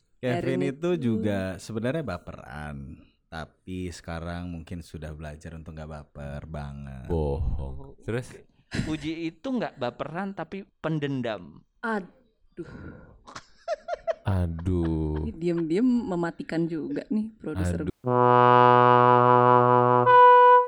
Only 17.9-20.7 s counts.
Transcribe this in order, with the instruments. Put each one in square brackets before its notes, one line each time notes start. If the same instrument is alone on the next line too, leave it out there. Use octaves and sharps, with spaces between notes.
[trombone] B2
B4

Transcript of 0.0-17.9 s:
Kevin Erin itu juga sebenarnya baperan tapi sekarang mungkin sudah belajar untuk nggak baper banget. Bohong. Terus Puji itu nggak baperan tapi pendendam. Aduh. aduh. Ini diem-diem mematikan juga nih produser gue.